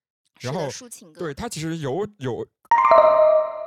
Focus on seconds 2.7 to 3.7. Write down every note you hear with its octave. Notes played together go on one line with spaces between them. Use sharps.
A#5
C6
D6
E5
D#5